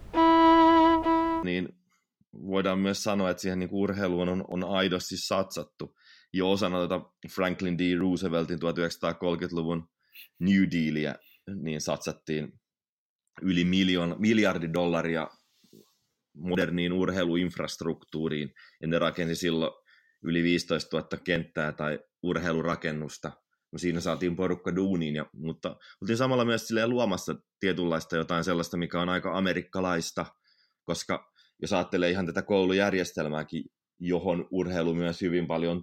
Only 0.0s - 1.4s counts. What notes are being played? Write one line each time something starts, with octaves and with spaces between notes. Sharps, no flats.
E4
E4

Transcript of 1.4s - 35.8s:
niin voidaan myös sanoa, että siihen niin urheiluun on, on aidosti satsattu. Jo osana tuota Franklin D. Rooseveltin 1930-luvun New Dealia, niin satsattiin yli miljoon, miljardi dollaria moderniin urheiluinfrastruktuuriin, ja ne rakensi silloin yli 15 000 kenttää tai urheilurakennusta. No siinä saatiin porukka duuniin, ja, mutta oltiin samalla myös luomassa tietynlaista jotain sellaista, mikä on aika amerikkalaista, koska jos ajattelee ihan tätä koulujärjestelmääkin, johon urheilu myös hyvin paljon